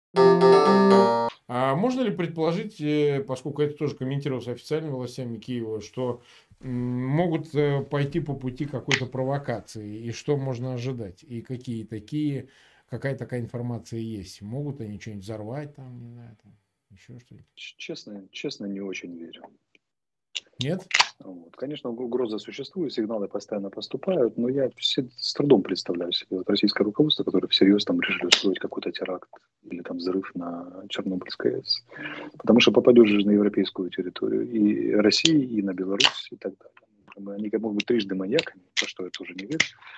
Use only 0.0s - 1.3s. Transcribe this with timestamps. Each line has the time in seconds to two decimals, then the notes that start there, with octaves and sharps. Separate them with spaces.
0.16 C3 F3
0.41 C3
0.53 D3
0.65 C3 G3
0.91 A#2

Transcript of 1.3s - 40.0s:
А можно ли предположить, э, поскольку это тоже комментировалось официальными властями Киева, что могут э, пойти по пути какой-то провокации, и что можно ожидать, и какие такие, какая такая информация есть? Могут они что-нибудь взорвать там, не знаю, там, еще что-нибудь? Честно, честно, не очень верю. Нет? Вот. Конечно, угроза существует, сигналы постоянно поступают, но я все, с трудом представляю себе вот российское руководство, которое всерьез там решили устроить какой-то теракт или там взрыв на Чернобыльской АЭС. Потому что попадешь же на европейскую территорию и России, и на Беларусь, и так далее. Они как могут быть трижды маньяками, во что я тоже не верю.